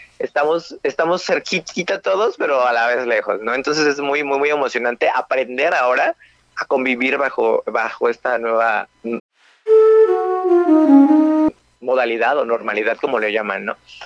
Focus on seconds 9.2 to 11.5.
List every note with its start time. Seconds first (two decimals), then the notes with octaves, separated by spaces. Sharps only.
9.67 A4
10.07 F#4
10.47 F4
10.67 D#4
10.87 C#4
11.07 D#4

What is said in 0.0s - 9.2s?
estamos, estamos cerquita todos, pero a la vez lejos, ¿no? Entonces es muy, muy, muy emocionante aprender ahora a convivir bajo, bajo esta nueva